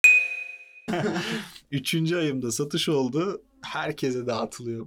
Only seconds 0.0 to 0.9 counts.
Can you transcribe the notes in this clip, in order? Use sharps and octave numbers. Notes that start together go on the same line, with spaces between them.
D#7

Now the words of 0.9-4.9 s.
üçüncü ayımda satış oldu. Herkese dağıtılıyor.